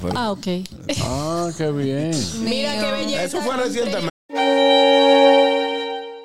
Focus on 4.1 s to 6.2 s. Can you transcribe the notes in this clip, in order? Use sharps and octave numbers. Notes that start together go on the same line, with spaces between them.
C#4 A#4 G5